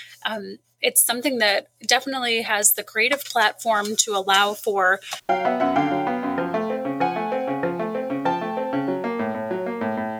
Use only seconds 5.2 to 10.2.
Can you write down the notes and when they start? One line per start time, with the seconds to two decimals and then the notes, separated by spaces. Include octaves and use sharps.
5.29 F#3 F5 G5
5.45 B3 E5 F#5
5.60 F#2 E5 F#5
5.76 D3 F5 G5
5.91 F#3
6.07 B3
6.23 F#2
6.38 F3
6.54 A3
6.70 C4
6.85 C#3
7.00 F3 F#5 G#5
7.16 A3
7.32 C4
7.48 C#3
7.63 F3
7.79 A3
7.95 C4
8.10 C#3
8.25 F3 G5 A5
8.41 A3
8.57 C4
8.73 C#3
8.88 F#3
9.04 A#3
9.19 A2
9.34 A2
9.51 F#3
9.66 A#3
9.81 A2
9.97 A2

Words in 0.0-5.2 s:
um, it's something that definitely has the creative platform to allow for